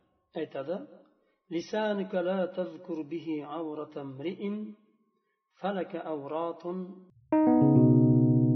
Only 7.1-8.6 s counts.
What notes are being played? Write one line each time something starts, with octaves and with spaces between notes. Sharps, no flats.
D#4
B3
C#3
B2